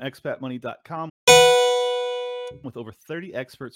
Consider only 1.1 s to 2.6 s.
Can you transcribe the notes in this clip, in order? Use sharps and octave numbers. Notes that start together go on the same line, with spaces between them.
B4 F#5